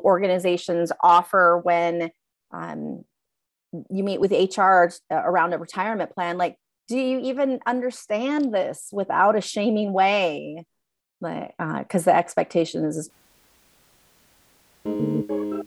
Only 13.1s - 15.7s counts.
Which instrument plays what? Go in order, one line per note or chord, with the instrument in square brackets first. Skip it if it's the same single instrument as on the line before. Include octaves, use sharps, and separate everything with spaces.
[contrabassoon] G#2 [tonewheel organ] A3 D#4
[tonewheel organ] D3 A3 A#3
[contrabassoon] G#2 [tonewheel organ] G#4 C#5
[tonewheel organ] G4 E5